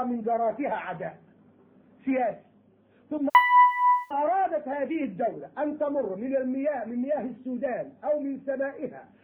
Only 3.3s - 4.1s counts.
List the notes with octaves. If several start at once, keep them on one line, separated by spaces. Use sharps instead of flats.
B5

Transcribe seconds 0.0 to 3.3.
من جاراتها عداء سياسي. ثم